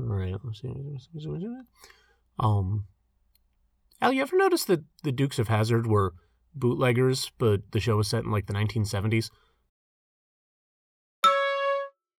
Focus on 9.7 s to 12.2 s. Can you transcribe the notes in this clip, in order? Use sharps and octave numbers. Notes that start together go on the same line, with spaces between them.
C#5 E6